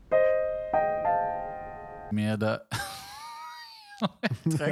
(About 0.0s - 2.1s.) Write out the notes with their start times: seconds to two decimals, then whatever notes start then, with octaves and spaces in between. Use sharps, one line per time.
0.11 C5 D#5
0.73 D#5 G5
1.05 F5 A5